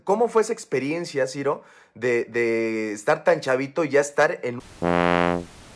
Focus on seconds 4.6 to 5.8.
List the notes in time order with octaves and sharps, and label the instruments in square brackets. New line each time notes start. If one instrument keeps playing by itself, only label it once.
[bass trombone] F2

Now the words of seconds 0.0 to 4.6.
¿cómo fue esa experiencia, Ciro, de, de estar tan chavito y ya estar en